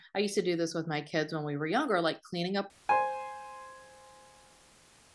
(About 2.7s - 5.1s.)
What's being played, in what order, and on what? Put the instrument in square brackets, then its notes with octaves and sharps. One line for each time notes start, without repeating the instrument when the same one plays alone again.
[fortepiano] C5 G#5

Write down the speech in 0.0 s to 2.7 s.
i used to do this with my kids when we were younger like cleaning up